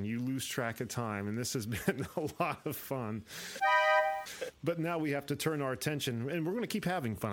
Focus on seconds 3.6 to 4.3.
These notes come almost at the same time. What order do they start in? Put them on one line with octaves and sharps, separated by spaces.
G5 D#5 B5